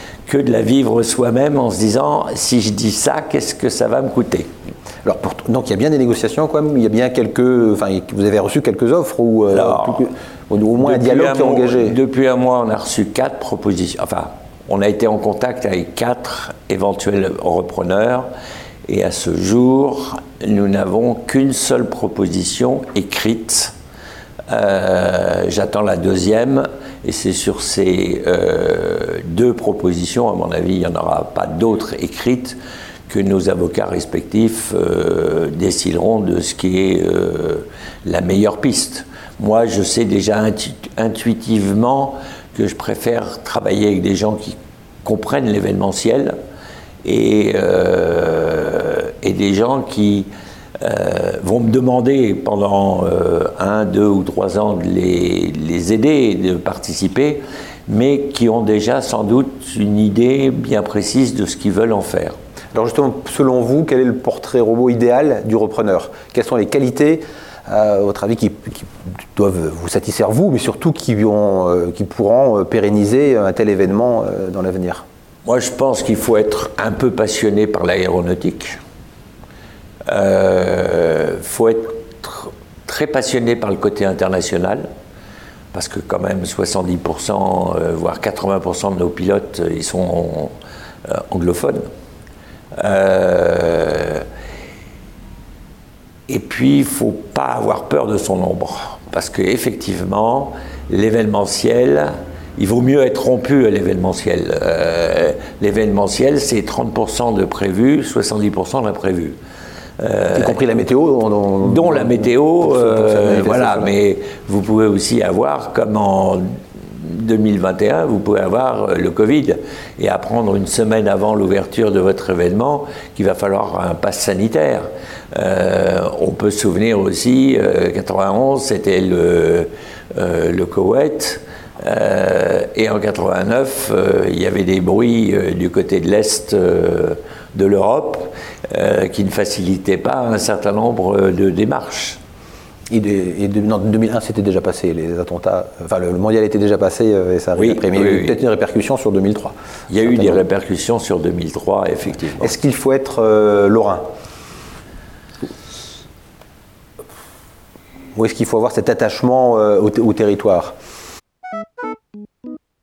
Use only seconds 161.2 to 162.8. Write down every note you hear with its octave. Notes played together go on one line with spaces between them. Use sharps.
F#5
G#3 E5
B4
B3 D#4 A4
G#3
B3 D#4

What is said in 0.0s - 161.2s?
que de la vivre soi-même en se disant si je dis ça, qu'est-ce que ça va me coûter? Alors, donc il y a bien des négociations quand même, il y a bien quelques, enfin vous avez reçu quelques offres ou euh, au moins un dialogue qui est engagé? Depuis un mois, on a reçu quatre propositions. Enfin, on a été en contact avec quatre éventuels repreneurs et à ce jour, nous n'avons qu'une seule proposition écrite. Euh, j'attends la deuxième et c'est sur ces euh, deux propositions, à mon avis, il n'y en aura pas d'autres écrites, que nos avocats respectifs euh, décideront de ce qui est la meilleure piste. Moi, je sais déjà intuitivement que je préfère travailler avec des gens qui comprennent l'événementiel et, et, des gens qui euh, vont me demander pendant euh, un, deux ou trois ans de les, les aider, de participer, mais qui ont déjà sans doute une idée bien précise de ce qu'ils veulent en faire. Alors justement, selon vous, quel est le portrait robot idéal du repreneur? Quelles sont les qualités, à votre avis, qui, doivent vous satisfaire vous, mais surtout qui, euh, pourront pérenniser un tel événement dans l'avenir? Moi, je pense qu'il faut être un peu passionné par l'aéronautique. Il euh, faut être très passionné par le côté international, parce que quand même 70%, euh, voire 80% de nos pilotes, ils sont euh, anglophones. Puis, il ne faut pas avoir peur de son ombre, parce qu'effectivement, l'événementiel, il vaut mieux être rompu à l'événementiel. l'événementiel, c'est 30% de prévu, 70% d'imprévu. Euh, y compris la météo Dont la météo, euh, voilà, mais vous pouvez aussi avoir, comme en 2021, vous pouvez avoir euh, le Covid et apprendre une semaine avant l'ouverture de votre événement qu'il va falloir un pass sanitaire. On peut se souvenir aussi, 91, c'était le, le Koweït. et en 89, il y avait des bruits du côté de l'Est de l'Europe euh, qui ne facilitait pas un certain nombre de démarches. Et, de, 2001, c'était déjà passé, les attentats. Enfin, le, mondial était déjà passé euh, et ça arrive après. Mais il y a eu peut-être une répercussion sur 2003. Il y a eu des répercussions sur 2003, effectivement. Est-ce qu'il faut être euh, lorrain? Ou est-ce qu'il faut avoir cet attachement au, territoire?